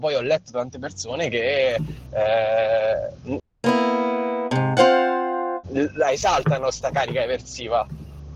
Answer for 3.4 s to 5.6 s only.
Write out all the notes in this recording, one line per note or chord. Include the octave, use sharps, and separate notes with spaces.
A#3 B3 E4
G#2 C3
C4 F4 C5 F5 F#5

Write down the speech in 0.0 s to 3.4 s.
poi ho letto tante persone che eh,